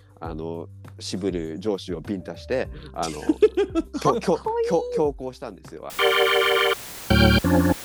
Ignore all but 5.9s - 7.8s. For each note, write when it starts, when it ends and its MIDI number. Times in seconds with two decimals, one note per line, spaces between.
5.99 6.73 67
5.99 6.73 70
5.99 6.73 74
5.99 6.73 78
5.99 6.73 84
7.10 7.38 38
7.10 7.38 45
7.10 7.38 54
7.10 7.38 79
7.10 7.38 89
7.10 7.38 91
7.44 7.72 41
7.44 7.72 53
7.44 7.72 61
7.44 7.72 62